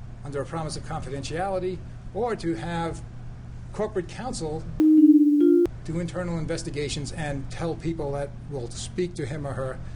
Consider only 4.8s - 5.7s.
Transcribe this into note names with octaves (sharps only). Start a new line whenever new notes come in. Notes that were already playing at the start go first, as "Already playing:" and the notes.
Already playing: D#4
D4
F4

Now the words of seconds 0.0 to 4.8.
under a promise of confidentiality, or to have corporate counsel